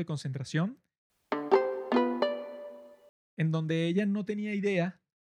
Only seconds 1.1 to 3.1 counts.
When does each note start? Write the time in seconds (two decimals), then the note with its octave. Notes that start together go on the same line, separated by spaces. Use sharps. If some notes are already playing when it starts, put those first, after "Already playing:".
1.32 D3
1.51 G4 A4 C5
1.92 B3 F4 B4
2.22 D5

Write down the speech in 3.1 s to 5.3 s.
en donde ella no tenía idea,